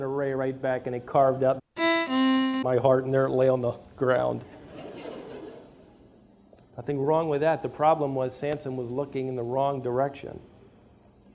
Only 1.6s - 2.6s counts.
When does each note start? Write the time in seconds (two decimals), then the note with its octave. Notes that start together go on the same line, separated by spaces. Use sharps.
1.78 E4
2.09 C4